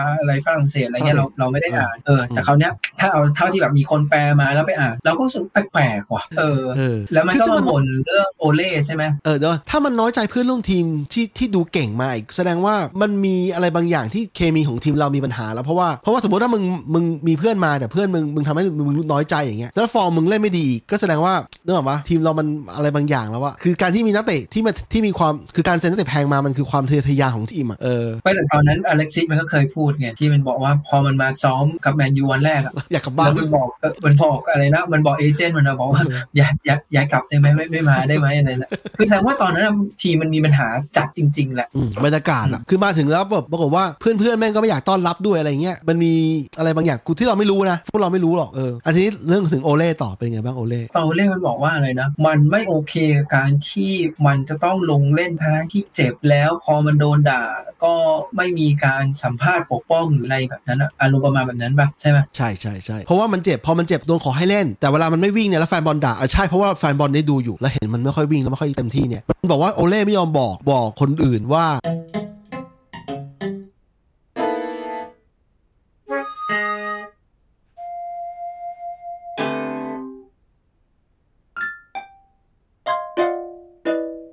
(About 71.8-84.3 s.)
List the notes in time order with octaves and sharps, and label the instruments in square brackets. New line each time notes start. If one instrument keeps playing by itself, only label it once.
[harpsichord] E3
G#3
C4
A#5
C#3
G3
[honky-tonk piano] A#3 B3 D#4 E4 A4 B4
[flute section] C#4 G#4
D#6
[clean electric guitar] G#3
[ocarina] F5
[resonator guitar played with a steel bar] D3 A3 B3 [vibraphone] C4 [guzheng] G4 G#5
[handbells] F6 A6
G5
D#5 F5 C6 G#6
F4 D5 D#5 F5 F#5
E4 B4 D5 D#5